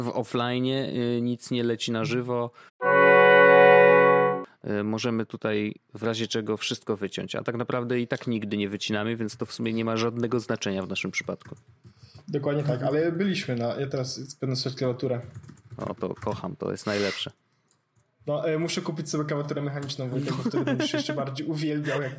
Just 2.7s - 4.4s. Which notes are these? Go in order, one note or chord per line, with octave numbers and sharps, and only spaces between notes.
C#3 F#3 C#4 F#4 B4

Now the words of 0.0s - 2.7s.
w offline, y, nic nie leci na żywo,